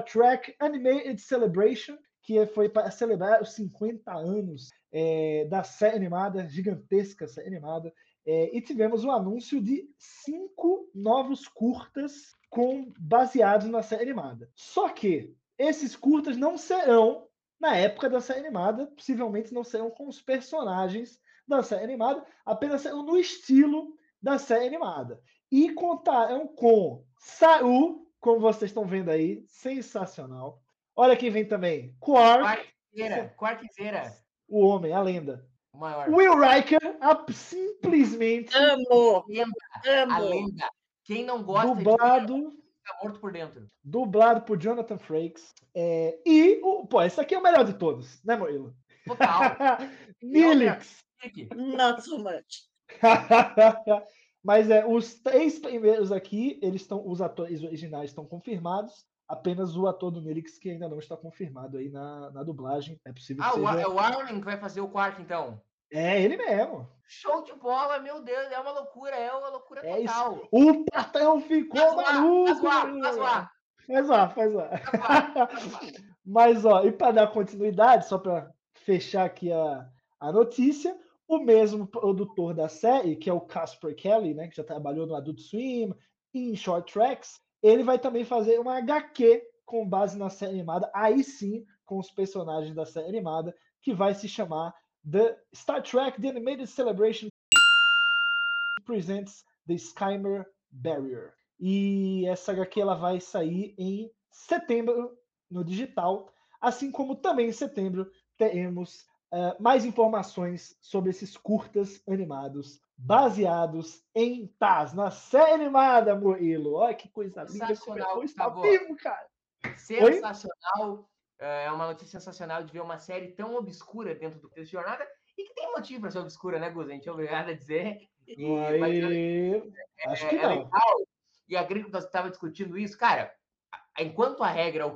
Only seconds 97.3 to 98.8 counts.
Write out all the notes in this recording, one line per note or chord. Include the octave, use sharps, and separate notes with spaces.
F6 F7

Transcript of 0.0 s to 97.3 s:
Trek Animated Celebration, que foi para celebrar os 50 anos é, da série animada, gigantesca série animada. É, e tivemos o anúncio de cinco novos curtas com baseados na série animada. Só que esses curtas não serão na época da série animada, possivelmente não serão com os personagens da série animada, apenas serão no estilo da série animada. E contarão com Saru, como vocês estão vendo aí, sensacional. Olha quem vem também, Quark. Quarkzeira. O homem, a lenda. Maior. Will Riker a, simplesmente. Amo! Lenda, A lenda. Quem não gosta dublado, de fica morto por dentro. Dublado por Jonathan Frakes. É, e, o, pô, esse aqui é o melhor de todos, né, Murilo? Total. Nilix. Not so much. Mas é, os três primeiros aqui, eles estão, os atores originais estão confirmados. Apenas o ator do Nilix que ainda não está confirmado aí na, na dublagem. É possível ah, que seja... é o Arlen que vai fazer o quarto, então. É ele mesmo. Show de bola, meu Deus, é uma loucura, é uma loucura é total. Isso. O patrão ficou maluco. Faz lá, faz lá. Faz lá, faz lá. Mas, ó, e para dar continuidade, só para fechar aqui a, a notícia, o mesmo produtor da série, que é o Casper Kelly, né, que já trabalhou no Adult Swim, em Short Tracks, ele vai também fazer uma HQ com base na série animada, aí sim, com os personagens da série animada, que vai se chamar The Star Trek The Animated Celebration